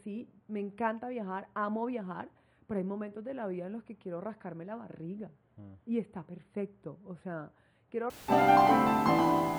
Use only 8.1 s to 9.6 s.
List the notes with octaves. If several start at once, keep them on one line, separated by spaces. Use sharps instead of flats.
C3 G3 B3 D4 A5
F5
G5
C6
D3 A3 C4 B5
A5
E3 B3 D4 C6
B5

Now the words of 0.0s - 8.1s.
sí, me encanta viajar, amo viajar, pero hay momentos de la vida en los que quiero rascarme la barriga. Ah. Y está perfecto. O sea, quiero